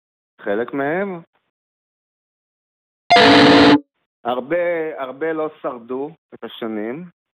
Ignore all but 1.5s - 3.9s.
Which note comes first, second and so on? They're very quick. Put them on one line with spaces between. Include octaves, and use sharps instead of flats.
F5 B4 A4 C#4 D4